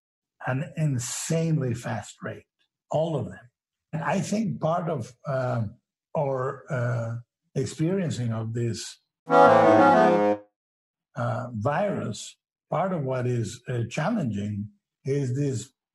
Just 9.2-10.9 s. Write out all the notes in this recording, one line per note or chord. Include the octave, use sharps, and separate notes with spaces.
E3 B3 C#4
A2 A#3 C4
G#2 A3 B3
F3 B3 C#4
G#2 A3 B3